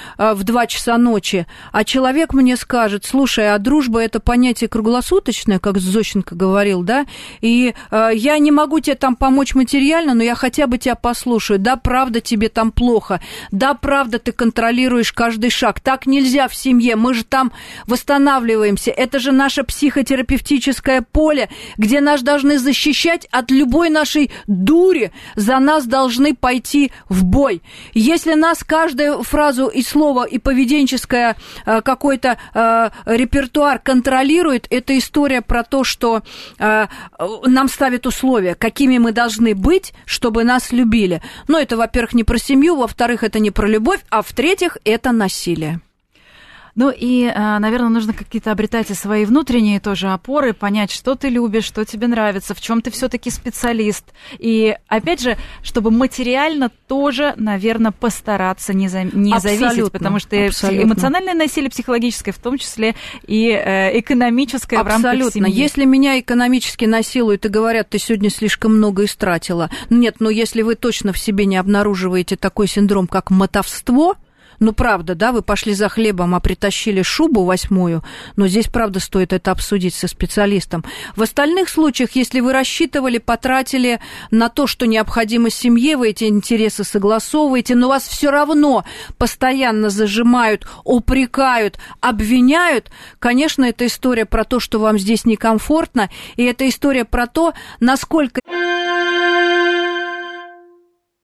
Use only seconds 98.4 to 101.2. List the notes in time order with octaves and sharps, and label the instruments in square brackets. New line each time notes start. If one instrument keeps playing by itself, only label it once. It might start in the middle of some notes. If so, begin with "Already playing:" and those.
[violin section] F4 G6